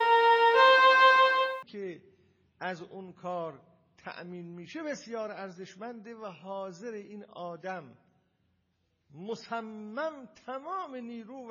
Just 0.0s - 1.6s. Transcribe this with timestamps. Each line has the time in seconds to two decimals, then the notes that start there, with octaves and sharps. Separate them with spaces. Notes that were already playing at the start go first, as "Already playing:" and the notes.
Already playing: A#4
0.55 C5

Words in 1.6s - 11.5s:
که از اون کار تأمین میشه بسیار ارزشمنده و حاضر این آدم مصمم تمام نیرو